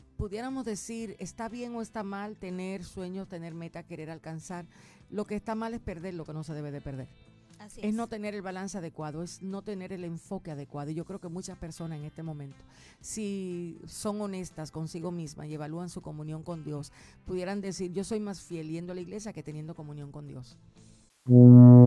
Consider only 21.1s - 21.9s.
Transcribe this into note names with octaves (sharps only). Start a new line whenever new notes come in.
B2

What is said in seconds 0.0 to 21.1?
pudiéramos decir, está bien o está mal tener sueños, tener meta, querer alcanzar. Lo que está mal es perder lo que no se debe de perder es, no tener el balance adecuado, es no tener el enfoque adecuado. Y yo creo que muchas personas en este momento, si son honestas consigo mismas y evalúan su comunión con Dios, pudieran decir, yo soy más fiel yendo a la iglesia que teniendo comunión con Dios.